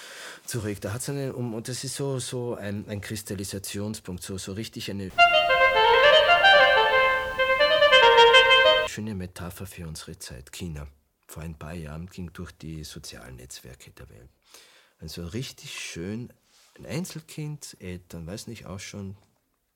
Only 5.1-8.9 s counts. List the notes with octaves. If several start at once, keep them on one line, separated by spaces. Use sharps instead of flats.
F5
D#5
C5
C5
A4
A#4
C5
D5
D#5
F5
G5
D5
C5
A4
C5
C5
C5
D5
D#5
D5
C5
A#4
A#4
C5
C5
D#5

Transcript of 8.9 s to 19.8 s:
schöne Metapher für unsere Zeit. China. Vor ein paar Jahren ging durch die sozialen Netzwerke der Welt. Also richtig schön, ein Einzelkind, Eltern, weiß nicht, auch schon